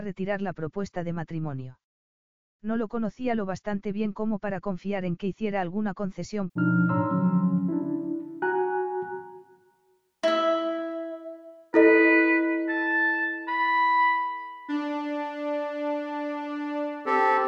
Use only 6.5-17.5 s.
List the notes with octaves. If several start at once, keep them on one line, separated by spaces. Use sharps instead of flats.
B2 F3 D4 D#4 F6
A2 D4 C#5 A#5 C6 E6
D3 F3 F#3 C#4
D4 E4
F#4 G#5 A#5 F#6
E4 E5
E4 A4 B4 D#5
A5
B5
D4
C4 G4 A4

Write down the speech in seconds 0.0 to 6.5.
retirar la propuesta de matrimonio. No lo conocía lo bastante bien como para confiar en que hiciera alguna concesión